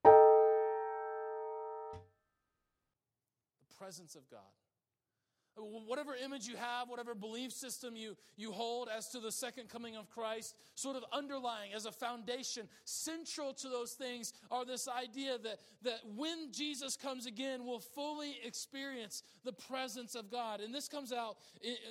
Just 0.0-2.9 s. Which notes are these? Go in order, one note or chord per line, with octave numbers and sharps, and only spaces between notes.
A4 D#5 G5 A#5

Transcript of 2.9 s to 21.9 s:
The presence of God whatever image you have, whatever belief system you, you hold as to the second coming of Christ, sort of underlying as a foundation, central to those things are this idea that, that when Jesus comes again, we'll fully experience the presence of God. And this comes out uh,